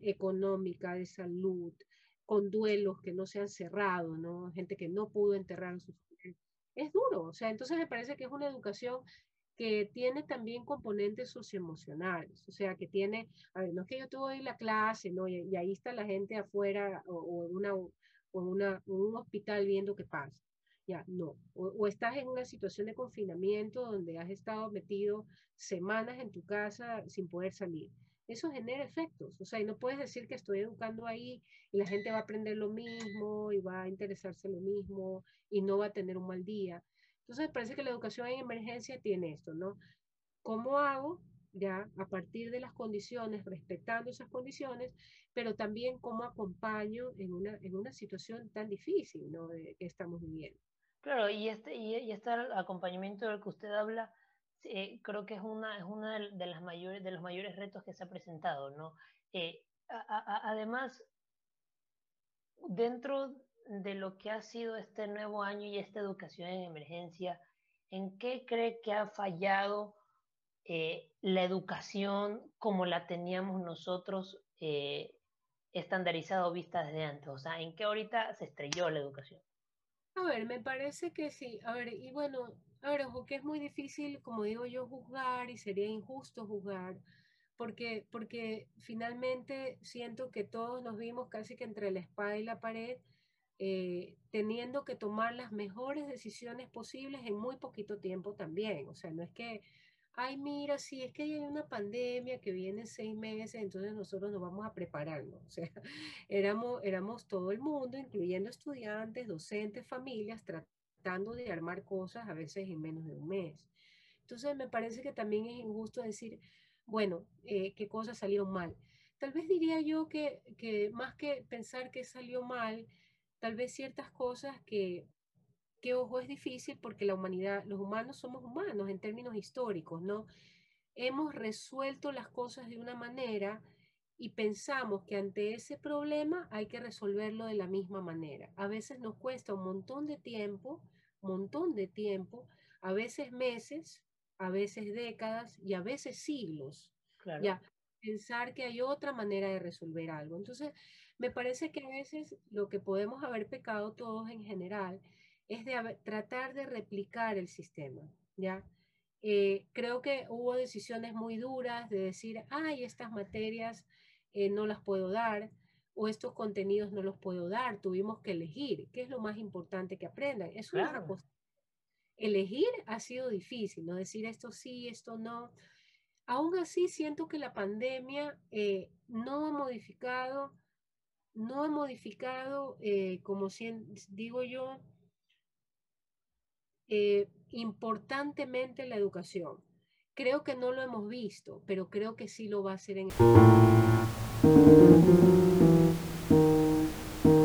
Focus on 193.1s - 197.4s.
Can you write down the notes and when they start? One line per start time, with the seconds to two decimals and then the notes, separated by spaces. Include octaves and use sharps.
193.19 A#2
193.35 A2
194.44 D#3
194.56 D3
194.67 D#3
194.79 F3
194.90 E3
195.02 F#3
195.07 F3
195.22 F#3
195.60 E3
196.30 D#3
197.25 D#3